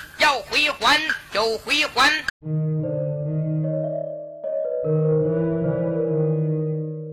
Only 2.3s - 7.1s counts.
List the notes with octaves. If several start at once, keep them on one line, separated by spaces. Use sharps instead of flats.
D#3
D3 C5 D5
D#3
C#5 D#5
D5 E5
C#5 D#5
B4
D#3 A#4
C5
E3 C#5
E3 C5 D5
C#5
B4
A#4
D#3 C5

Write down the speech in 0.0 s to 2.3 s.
要回还有回还，